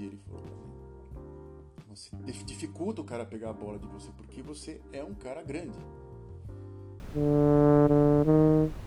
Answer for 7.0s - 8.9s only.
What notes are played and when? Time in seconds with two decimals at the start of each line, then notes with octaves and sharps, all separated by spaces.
7.15 D3
7.89 D3
8.25 D#3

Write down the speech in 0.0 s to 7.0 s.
Ele falou mim. Você dificulta o cara pegar a bola de você porque você é um cara grande